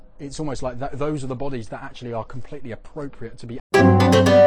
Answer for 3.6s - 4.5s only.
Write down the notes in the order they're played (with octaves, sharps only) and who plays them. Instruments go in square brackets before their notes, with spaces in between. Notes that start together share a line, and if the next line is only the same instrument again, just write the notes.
[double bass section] G2 F#3 C4 [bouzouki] E4 G4
[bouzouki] B3 D4
A3 C4
G3 B3